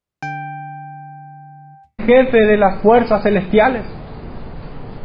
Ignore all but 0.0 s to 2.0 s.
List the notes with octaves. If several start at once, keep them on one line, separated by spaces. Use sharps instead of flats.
D3 G5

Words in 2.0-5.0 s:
jefe de las fuerzas celestiales,